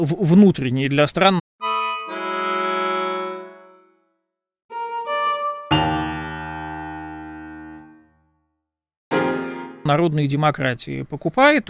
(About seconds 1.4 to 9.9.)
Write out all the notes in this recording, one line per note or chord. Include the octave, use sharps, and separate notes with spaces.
A3 B5 D#6
F#3 G#3 E4
A#4
D5
D#2 A5 F7
A#2 D#3 F3 C4 G4 G#4